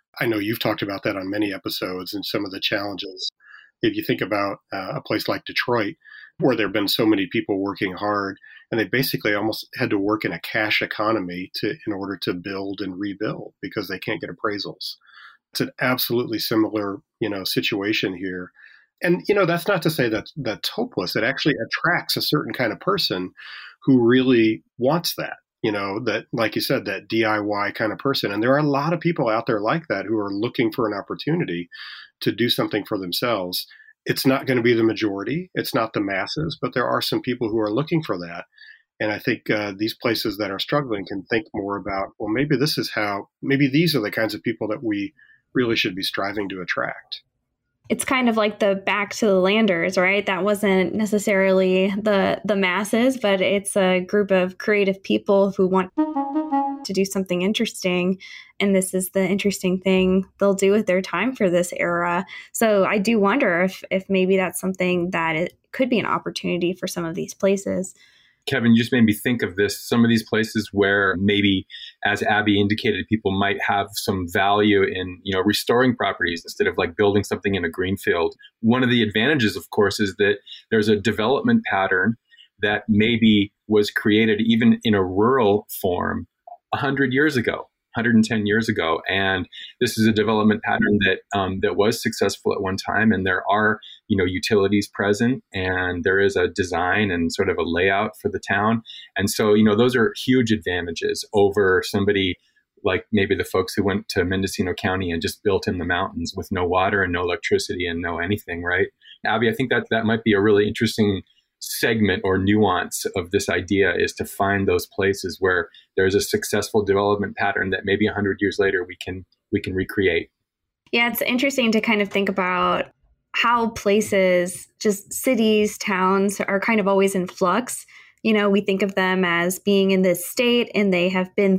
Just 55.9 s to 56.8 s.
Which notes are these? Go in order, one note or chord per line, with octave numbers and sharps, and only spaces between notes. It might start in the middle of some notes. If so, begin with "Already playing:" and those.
D#4
C#4
D#4
C#4